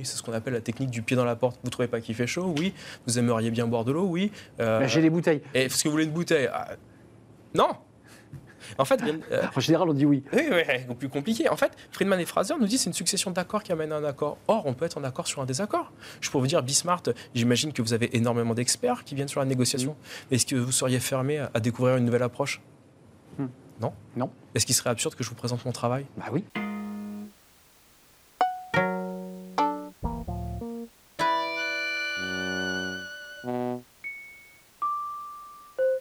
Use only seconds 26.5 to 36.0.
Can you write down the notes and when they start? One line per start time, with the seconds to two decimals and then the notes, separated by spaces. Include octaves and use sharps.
26.56 G#2 G#3 F4 A#4 C6
28.41 F#5
28.74 F#3 A#4
29.58 D4 A4
30.03 D1 G1 E3 A#3
30.27 C#2 A2 F3
30.61 A#3
31.19 E4 B4 D5
31.56 F#6
32.18 F#2
33.44 B2
34.04 C#7
34.82 D6
35.79 C5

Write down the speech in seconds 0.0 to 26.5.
C'est ce qu'on appelle la technique du pied dans la porte. Vous trouvez pas qu'il fait chaud? Oui. Vous aimeriez bien boire de l'eau? Oui. Euh, Bah, J'ai les bouteilles. est-ce que vous voulez une bouteille? Ah, Non. En fait, euh, En général, on dit oui. oui, oui, plus compliqué. En fait, Friedman et Fraser nous disent c'est une succession d'accords qui amène à un accord. Or, on peut être en accord sur un désaccord. Je pourrais vous dire, Bismart, j'imagine que vous avez énormément d'experts qui viennent sur la négociation. Est-ce que vous seriez fermé à, découvrir une nouvelle approche? Non. Non. Est-ce qu'il serait absurde que je vous présente mon travail Bah oui.